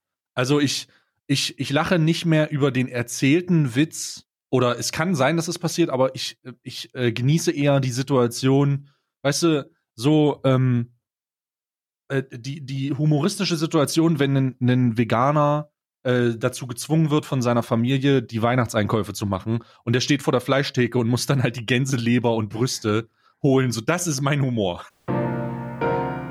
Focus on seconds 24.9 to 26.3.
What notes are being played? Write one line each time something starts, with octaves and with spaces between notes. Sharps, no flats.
C2 A#2 F3 A#3 D4
D2 C3 F3 C4 A#4